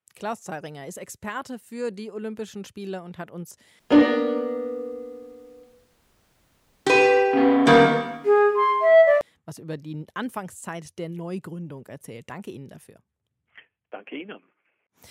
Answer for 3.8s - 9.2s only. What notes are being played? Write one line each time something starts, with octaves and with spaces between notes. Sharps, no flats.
A#3 B3 D4 G#4 A#4
G4 B4
C#3 B3
D#3 G3 A#3
G#4
C6
E5
D5